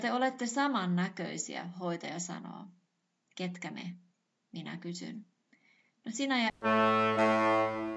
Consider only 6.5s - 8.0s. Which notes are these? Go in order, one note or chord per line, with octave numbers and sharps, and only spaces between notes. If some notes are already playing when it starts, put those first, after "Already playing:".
A2 A3
A2 A3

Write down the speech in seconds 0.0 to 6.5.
te olette saman näköisiä, hoitaja sanoo. Ketkä me? Minä kysyn. No sinä ja